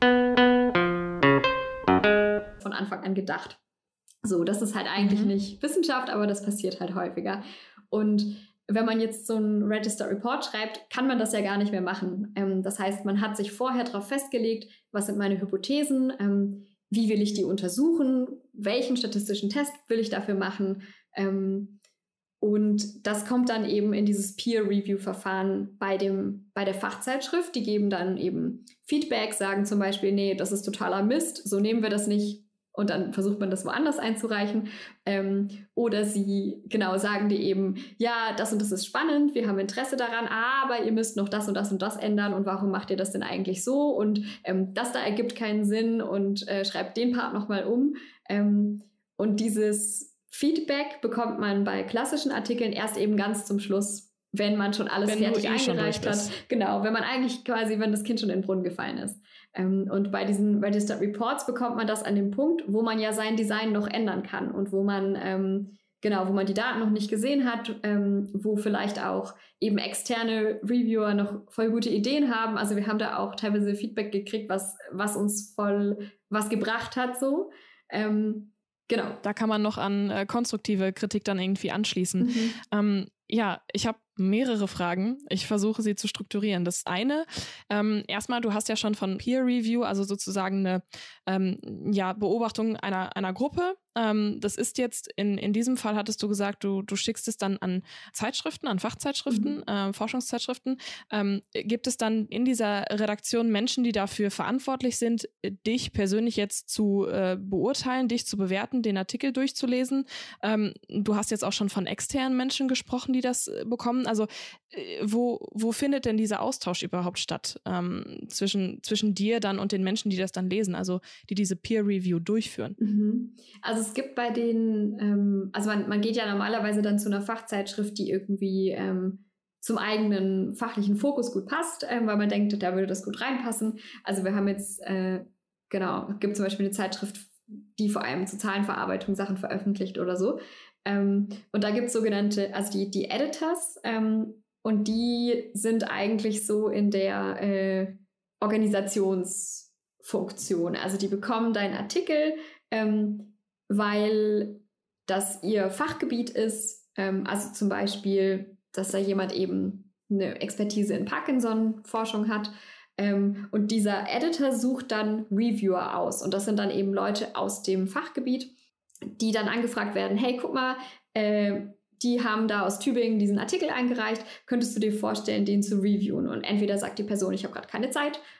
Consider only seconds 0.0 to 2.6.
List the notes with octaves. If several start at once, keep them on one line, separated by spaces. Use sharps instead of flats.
B3
B3
F3
C#3
C5
F#2
G#3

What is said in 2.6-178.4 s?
von Anfang an gedacht. So, das ist halt eigentlich mhm. nicht Wissenschaft, aber das passiert halt häufiger. Und wenn man jetzt so einen Register Report schreibt, kann man das ja gar nicht mehr machen. Ähm, das heißt, man hat sich vorher darauf festgelegt, was sind meine Hypothesen, ähm, wie will ich die untersuchen, welchen statistischen Test will ich dafür machen. Ähm, und das kommt dann eben in dieses Peer-Review-Verfahren bei, bei der Fachzeitschrift. Die geben dann eben Feedback, sagen zum Beispiel, nee, das ist totaler Mist, so nehmen wir das nicht und dann versucht man das woanders einzureichen. Ähm, oder sie genau sagen dir eben, ja, das und das ist spannend, wir haben Interesse daran, aber ihr müsst noch das und das und das ändern und warum macht ihr das denn eigentlich so? Und ähm, das da ergibt keinen Sinn und äh, schreibt den Part nochmal um. Ähm, und dieses Feedback bekommt man bei klassischen Artikeln erst eben ganz zum Schluss, wenn man schon alles wenn fertig eh eingereicht hat. Genau, wenn man eigentlich quasi, wenn das Kind schon in den Brunnen gefallen ist. Ähm, und bei diesen Registered Reports bekommt man das an dem Punkt, wo man ja sein Design noch ändern kann und wo man ähm, genau, wo man die Daten noch nicht gesehen hat, ähm, wo vielleicht auch eben externe Reviewer noch voll gute Ideen haben. Also wir haben da auch teilweise Feedback gekriegt, was, was uns voll was gebracht hat so. Ähm, genau. Da kann man noch an äh, konstruktive Kritik dann irgendwie anschließen. Mhm. Ähm, ja, ich habe mehrere Fragen. Ich versuche sie zu strukturieren. Das eine, ähm, erstmal, du hast ja schon von Peer Review, also sozusagen eine ähm, ja, Beobachtung einer, einer Gruppe. Ähm, das ist jetzt, in, in diesem Fall hattest du gesagt, du, du schickst es dann an Zeitschriften, an Fachzeitschriften, mhm. äh, Forschungszeitschriften. Ähm, gibt es dann in dieser Redaktion Menschen, die dafür verantwortlich sind, dich persönlich jetzt zu äh, beurteilen, dich zu bewerten, den Artikel durchzulesen? Ähm, du hast jetzt auch schon von externen Menschen gesprochen, die das äh, bekommen. Also äh, wo, wo findet denn dieser Austausch überhaupt statt ähm, zwischen, zwischen dir dann und den Menschen, die das dann lesen, also die diese Peer Review durchführen? Mhm. Also es gibt bei den, ähm, also man, man geht ja normalerweise dann zu einer Fachzeitschrift, die irgendwie ähm, zum eigenen fachlichen Fokus gut passt, ähm, weil man denkt, da würde das gut reinpassen. Also wir haben jetzt, äh, genau, es gibt zum Beispiel eine Zeitschrift, die vor allem zur Zahlenverarbeitung Sachen veröffentlicht oder so. Ähm, und da gibt es sogenannte, also die, die Editors, ähm, und die sind eigentlich so in der äh, Organisationsfunktion. Also die bekommen deinen Artikel, ähm, weil das ihr Fachgebiet ist. Ähm, also zum Beispiel, dass da jemand eben eine Expertise in Parkinson-Forschung hat. Ähm, und dieser Editor sucht dann Reviewer aus. Und das sind dann eben Leute aus dem Fachgebiet die dann angefragt werden, hey, guck mal, äh, die haben da aus Tübingen diesen Artikel eingereicht, könntest du dir vorstellen, den zu reviewen? Und entweder sagt die Person, ich habe gerade keine Zeit,